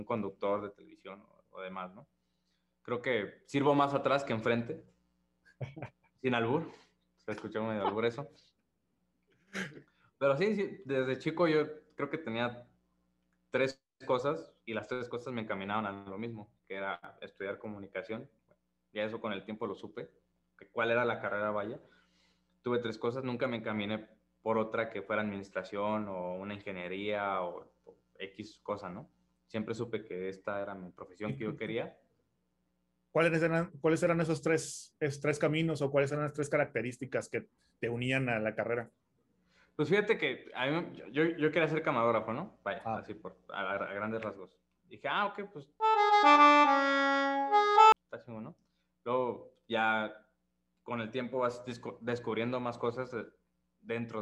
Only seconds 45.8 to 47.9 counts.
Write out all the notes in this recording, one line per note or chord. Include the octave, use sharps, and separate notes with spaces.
A4
G#4
G#4
D4
D4
C#4
G#4
A4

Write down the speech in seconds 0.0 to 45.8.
conductor de televisión o, demás, ¿no? Creo que sirvo más atrás que enfrente. Sin albur. Se escuchó medio albur eso. Pero sí, sí, desde chico yo creo que tenía tres cosas y las tres cosas me encaminaban a lo mismo, que era estudiar comunicación, ya eso con el tiempo lo supe, que cuál era la carrera vaya. Tuve tres cosas, nunca me encaminé por otra que fuera administración o una ingeniería o, X cosa, ¿no? Siempre supe que esta era mi profesión que yo quería. ¿Cuáles eran, ¿Cuáles eran esos tres, esos tres caminos o cuáles eran las tres características que te unían a la carrera? Pues fíjate que yo, yo, quería ser camarógrafo, ¿no? Vaya, ah. así por, a, grandes rasgos. Dije, ah, ok, pues